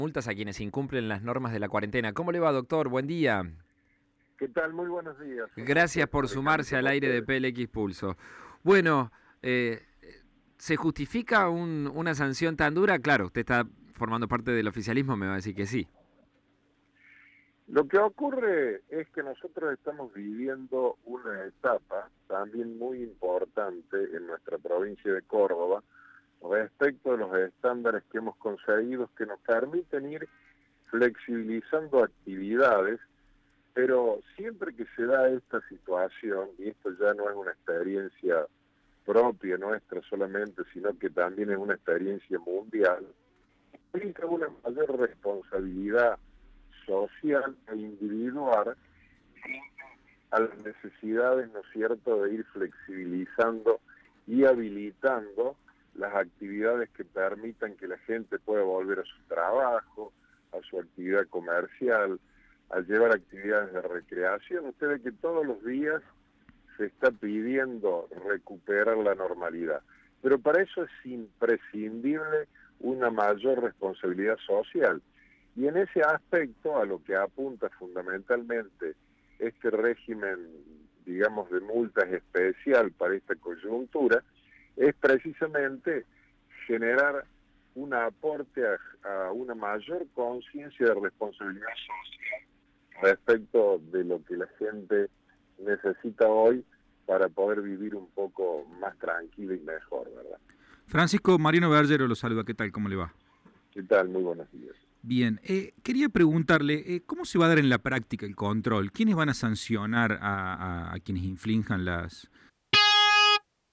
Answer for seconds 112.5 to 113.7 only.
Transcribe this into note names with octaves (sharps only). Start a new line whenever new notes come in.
G#4